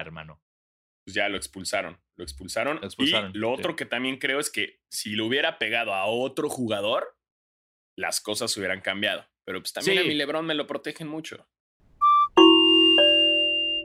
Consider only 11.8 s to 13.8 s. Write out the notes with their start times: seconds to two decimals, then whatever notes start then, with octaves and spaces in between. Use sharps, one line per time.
12.01 D6
12.37 E4 F#4 C#6 F7
12.98 D5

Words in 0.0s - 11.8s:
hermano. Pues ya lo expulsaron. Lo expulsaron. Lo expulsaron, y lo sí. otro que también creo es que si lo hubiera pegado a otro jugador, las cosas hubieran cambiado. Pero pues también Sí. a mi Lebron me lo protegen mucho.